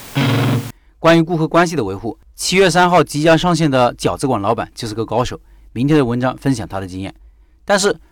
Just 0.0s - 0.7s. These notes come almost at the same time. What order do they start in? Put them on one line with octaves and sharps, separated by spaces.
C#3 A#3 A#2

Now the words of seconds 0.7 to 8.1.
关于顾客关系的维护，七月三号即将上线的饺子馆老板就是个高手。明天的文章分享他的经验。但是